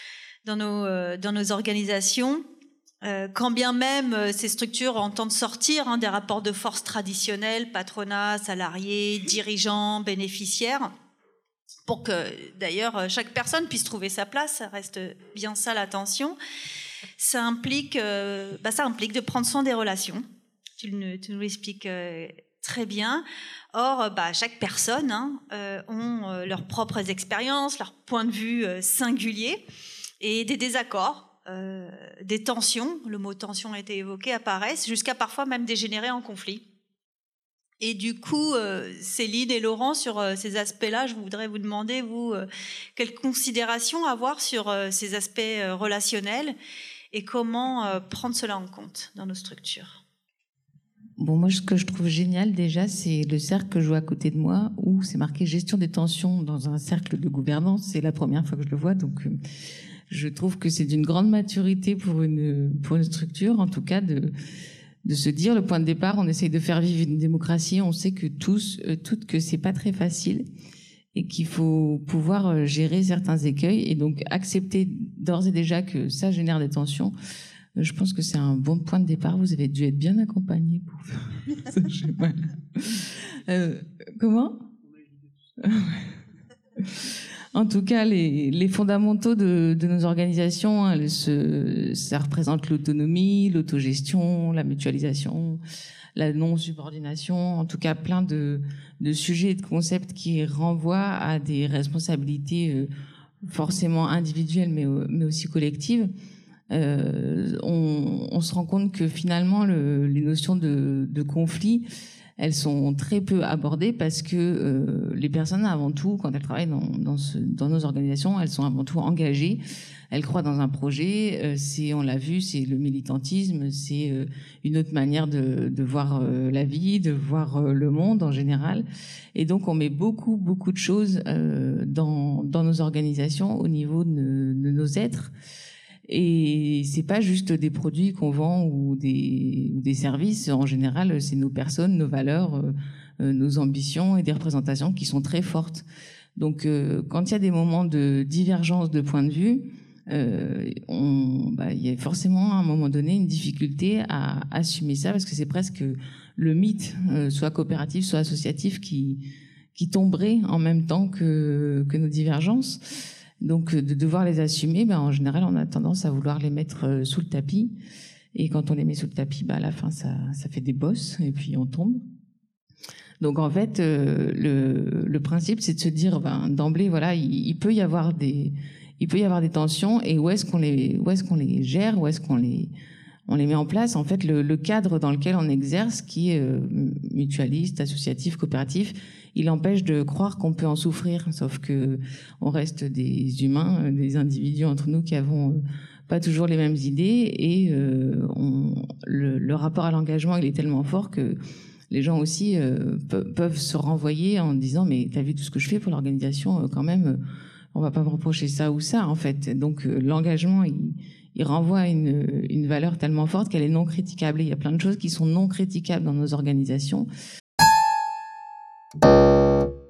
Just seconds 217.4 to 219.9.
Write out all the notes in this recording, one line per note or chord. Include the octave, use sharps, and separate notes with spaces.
G#5 A5
C#2